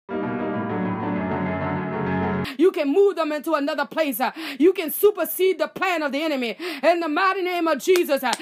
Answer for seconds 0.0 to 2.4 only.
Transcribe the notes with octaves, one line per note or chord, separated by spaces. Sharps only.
G3 A#3 D#4
B2
G3 A#3 D#4
A2
F#3 A3 D4
A2
F#3 A3 D4
F#2
D3 F#3 A3
F#2
D3 F#3 A3
F#2
C#3 F#3 A3
F#2
C#3 F#3 A3